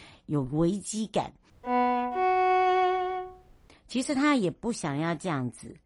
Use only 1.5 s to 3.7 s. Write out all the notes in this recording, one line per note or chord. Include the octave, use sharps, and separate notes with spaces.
B3
F#4